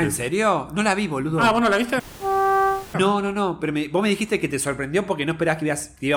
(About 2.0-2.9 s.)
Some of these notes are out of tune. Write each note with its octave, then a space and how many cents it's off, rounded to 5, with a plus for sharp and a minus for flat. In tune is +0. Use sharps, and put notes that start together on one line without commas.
G4 -15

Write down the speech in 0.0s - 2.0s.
¿En serio? No la vi, boludo. Ah, ¿vos no la viste?